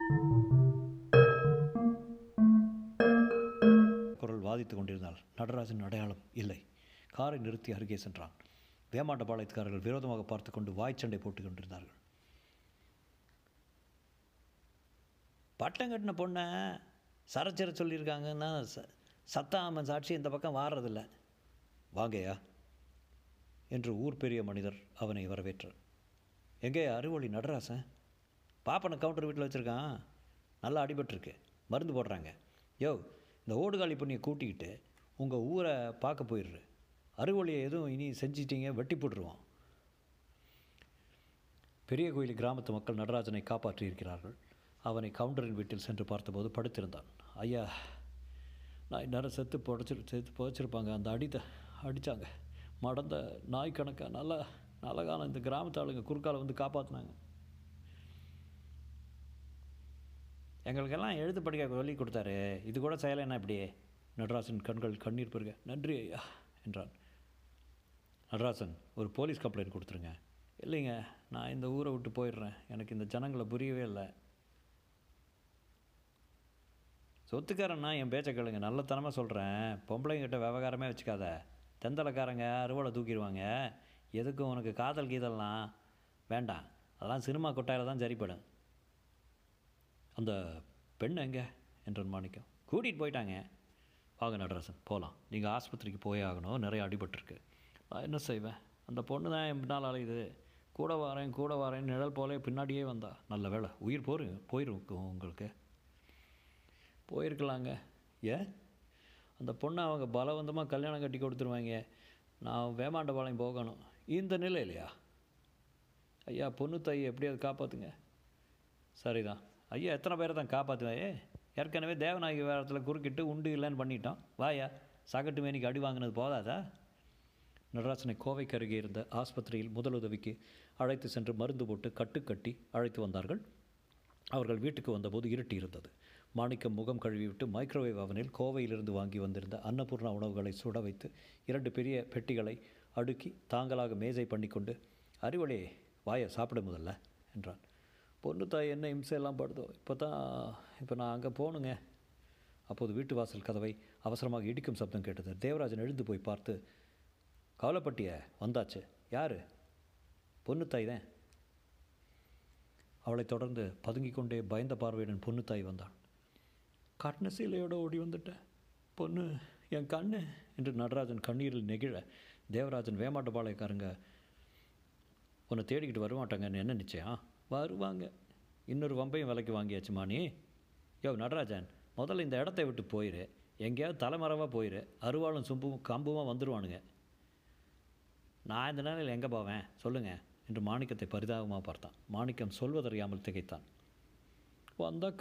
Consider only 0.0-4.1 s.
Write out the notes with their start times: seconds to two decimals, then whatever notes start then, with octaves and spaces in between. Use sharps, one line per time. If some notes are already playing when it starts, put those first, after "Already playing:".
Already playing: E4
0.10 D3
0.31 A#2
0.51 C3
1.13 C3 A#4 D5
1.45 D3
1.75 A#3
2.38 A3
3.00 A#3 A#4 D5
3.31 A#4
3.62 A3 A#4 D5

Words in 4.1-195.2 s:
குரல் வாதித்து கொண்டிருந்தார். நடராஜன் அடையாளம் இல்லை. காரை நிறுத்தி அருகே சென்றான். வேமாண்ட பாளையத்துக்காரர்கள் விரோதமாக பார்த்து கொண்டு வாய்ச்சண்டை போட்டுக் கொண்டிருந்தார்கள். பட்டம் கட்டின பொண்ணை சரச்சர சொல்லியிருக்காங்கன்னா ச சத்தாமன் சாட்சி இந்த பக்கம் வாடுறதில்ல வாங்கய்யா என்று ஊர் பெரிய மனிதர் அவனை வரவேற்றார். எங்கே அறுவொழி நடராசன்? பாப்பனை கவுண்டர் வீட்டில் வச்சுருக்கான். நல்லா அடிபட்டிருக்கு. மருந்து போடுறாங்க. யோ இந்த ஓடுகாலி பண்ணியை கூட்டிக்கிட்டு உங்கள் ஊரை பார்க்க போயிடுறு. அறுவொழியை எதுவும் இனி செஞ்சிட்டீங்க வெட்டி போட்டுருவோம். பெரிய கோயில் கிராமத்து மக்கள் நடராஜனை காப்பாற்றி இருக்கிறார்கள் அவனை கவுண்டரின் வீட்டில் சென்று பார்த்தபோது படுத்திருந்தான். ஐயா நான் இந்நேரம் செத்து புடச்சி செத்து புதைச்சிருப்பாங்க. அந்த அடித்த அடித்தாங்க மடந்த நாய் கணக்காக நல்லா நல்ல காலம் இந்த கிராமத்து ஆளுங்க குறுக்கால வந்து காப்பாற்றினாங்க எங்களுக்கெல்லாம் எழுத்து படிக்க சொல்லி கொடுத்தாரு. இது கூட செய்யலைன்னா இப்படியே நடராசன் கண்கள் கண்ணீர் பெருக நன்றி ஐயா என்றான். நடராசன் ஒரு போலீஸ் கம்ப்ளைண்ட் கொடுத்துருங்க. இல்லைங்க நான் இந்த ஊரை விட்டு போயிடுறேன். எனக்கு இந்த ஜனங்களை புரியவே இல்லை. சொத்துக்காரன்னா என் பேச்சை கேளுங்க. நல்லத்தனமாக சொல்கிறேன் பொம்பளைங்கிட்ட விவகாரமே வச்சுக்காத. தெந்தலைக்காரங்க அறுவலை தூக்கிடுவாங்க. எதுக்கும் உனக்கு காதல் கீதல்லாம் வேண்டாம். அதெல்லாம் சினிமா கொட்டாயில் தான் சரிப்படும். அந்த பெண் எங்கே? என்றன் மாணிக்கம் கூட்டிகிட்டு போயிட்டாங்க. வாங்க நடராசன் போகலாம் நீங்கள் ஆஸ்பத்திரிக்கு போயே ஆகணும். நிறைய அடிபட்டிருக்கு. நான் என்ன செய்வேன்? அந்த பொண்ணு தான் என் பின்னால் அலையுது. கூட வரேன் கூட வரேன் நிழல் போலே பின்னாடியே வந்தா. நல்ல வேலை உயிர் போரு போயிரும் உங்களுக்கு. போயிருக்கலாங்க. ஏன் அந்த பொண்ணை அவங்க பலவந்தமாக கல்யாணம் கட்டி கொடுத்துருவாங்க. நான் வேமாண்டபாளையம் போகணும். இந்த நிலை இல்லையா ஐயா பொண்ணு தாயை எப்படியாவது காப்பாற்றுங்க சரிதான். ஐயா எத்தனை பேரை தான் காப்பாற்றுவாயே ஏற்கனவே தேவநாயகி வேரத்தில் குறுக்கிட்டு உண்டு இல்லைன்னு பண்ணிட்டோம். வாயா சகட்டு மேனிக்கு அடி வாங்கினது போதாதா? நடராசனை கோவைக்கு அருகே இருந்த ஆஸ்பத்திரியில் முதலுதவிக்கு அழைத்து சென்று மருந்து போட்டு கட்டுக்கட்டி அழைத்து வந்தார்கள். அவர்கள் வீட்டுக்கு வந்தபோது இருட்டி இருந்தது மாணிக்கம் முகம் கழுவிவிட்டு மைக்ரோவேவ் அவனில் கோவையிலிருந்து வாங்கி வந்திருந்த அன்னபூர்ணா உணவுகளை சுட வைத்து இரண்டு பெரிய பெட்டிகளை அடுக்கி தாங்களாக மேஜை பண்ணிக்கொண்டு அறிவொளே வாயை சாப்பிட முதல்ல என்றான். பொண்ணு தாய் என்ன இம்சையெல்லாம் படுதோ? இப்போ தான் இப்போ நான் அங்கே போகணுங்க அப்போது வீட்டு வாசல் கதவை அவசரமாக இடிக்கும் சப்தம் கேட்டது. தேவராஜன் எழுந்து போய் பார்த்து கவலைப்பட்டிய வந்தாச்சு. யார்? பொண்ணுத்தாய் தான். அவளைத் தொடர்ந்து பதுங்கிக் கொண்டே பயந்த பார்வையுடன் பொண்ணுத்தாய் வந்தாள் கட்டின சீலையோடு ஓடி வந்துட்டேன் பொண்ணு என் கண்ணு என்று நடராஜன் கண்ணீரில் நெகிழ. தேவராஜன் வேமாட்ட பாளையக்காரங்க. உன்னை தேடிக்கிட்டு வரமாட்டாங்கன்னு என்ன நிச்சயம்? வருவாங்க. இன்னொரு வம்பையும் விலைக்கு வாங்கியாச்சு மாணி. யோ நடராஜன் முதல்ல இந்த இடத்த விட்டு போயிரு. எங்கேயாவது தலைமறைவாக போயிரு. அருவாளும் சும்பும் கம்புமா வந்துடுவானுங்க நான் இந்த நேரில் எங்கே போவேன்? சொல்லுங்கள் என்று மாணிக்கத்தை பரிதாபமாக பார்த்தான். மாணிக்கம் சொல்வதறியாமல் திகைத்தான். வந்தால்